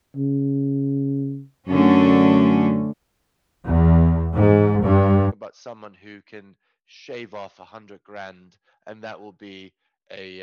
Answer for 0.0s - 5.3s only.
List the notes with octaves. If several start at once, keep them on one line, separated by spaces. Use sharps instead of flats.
C#3
F#2 D3 A3 C#4
E2
G#2
G2